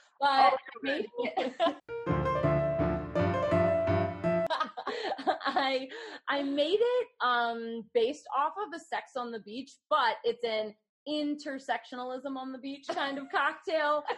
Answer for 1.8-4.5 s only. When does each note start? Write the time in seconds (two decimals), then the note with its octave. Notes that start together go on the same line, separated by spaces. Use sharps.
1.89 A#4
2.06 D2 D3 F3 C5
2.25 C5
2.35 D5
2.43 D2 D3 F3 E5
2.79 D2 D3 F3
3.15 G2 F3 D5
3.34 C5
3.43 D5
3.51 G2 F3 E5
3.87 G2 F3
4.24 F3 E5